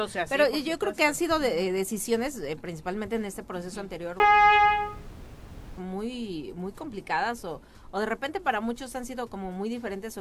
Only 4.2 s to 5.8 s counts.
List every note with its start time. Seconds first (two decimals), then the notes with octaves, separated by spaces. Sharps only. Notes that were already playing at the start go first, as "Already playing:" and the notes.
Already playing: G#4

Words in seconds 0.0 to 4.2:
así, Pero yo creo que han sido de- decisiones, eh, principalmente en este proceso anterior,